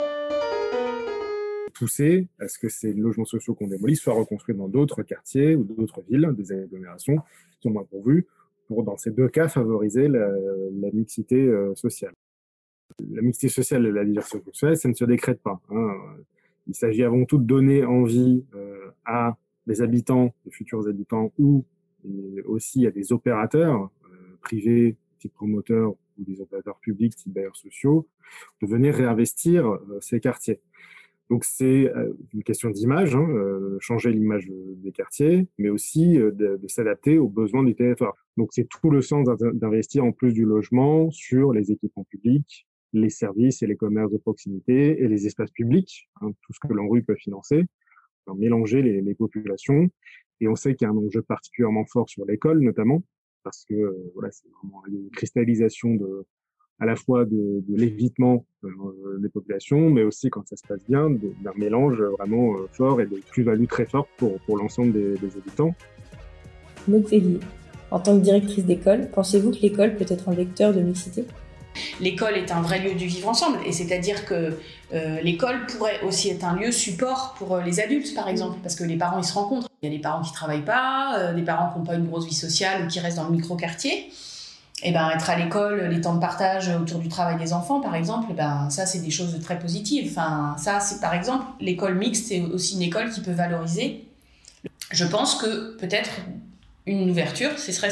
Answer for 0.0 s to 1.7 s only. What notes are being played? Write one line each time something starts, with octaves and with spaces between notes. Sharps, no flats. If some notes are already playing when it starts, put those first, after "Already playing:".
Already playing: D4 D5
D4 D5
A#4
G#4
A#4
B3 B4
A#4
A#4
G#4
G#4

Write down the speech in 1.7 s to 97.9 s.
pousser à ce que ces logements sociaux qu'on démolit soient reconstruits dans d'autres quartiers ou d'autres villes, des agglomérations qui sont moins pourvues, pour dans ces deux cas favoriser la, mixité euh, sociale. La mixité sociale et la diversité sociale, ça ne se décrète pas. Hein. Il s'agit avant tout de donner envie euh, à des habitants, des futurs habitants, ou aussi à des opérateurs euh, privés, type promoteurs ou des opérateurs publics type bailleurs sociaux, de venir réinvestir euh, ces quartiers. Donc c'est euh, une question d'image, hein, euh, changer l'image des quartiers, mais aussi de, s'adapter aux besoins du territoire. Donc c'est tout le sens d'investir en plus du logement sur les équipements publics, les services et les commerces de proximité et les espaces publics, hein, tout ce que l'ANRU peut financer, mélanger les, les populations. Et on sait qu'il y a un enjeu particulièrement fort sur l'école notamment, parce que euh, voilà, c'est vraiment une cristallisation de, à la fois de, l'évitement euh, des populations, mais aussi quand ça se passe bien, d'un mélange vraiment euh, fort et de plus-value très forte pour, pour l'ensemble des, des habitants. Maud en tant que directrice d'école, pensez-vous que l'école peut être un vecteur de mixité? L'école est un vrai lieu du vivre ensemble, et c'est-à-dire que euh, l'école pourrait aussi être un lieu support pour les adultes, par exemple, parce que les parents ils se rencontrent. Il y a des parents qui travaillent pas, euh, des parents qui n'ont pas une grosse vie sociale ou qui restent dans le micro-quartier. Et eh ben être à l'école, les temps de partage autour du travail des enfants, par exemple, eh ben ça c'est des choses très positives. Enfin, ça c'est par exemple l'école mixte, c'est aussi une école qui peut valoriser. Je pense que peut-être une ouverture, ce serait